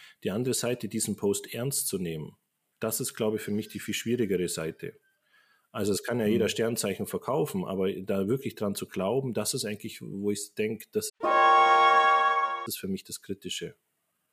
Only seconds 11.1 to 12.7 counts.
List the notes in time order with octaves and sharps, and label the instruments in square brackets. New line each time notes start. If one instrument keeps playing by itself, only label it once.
[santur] F4 D#5 G5 [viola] A#4 C#5 [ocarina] C#6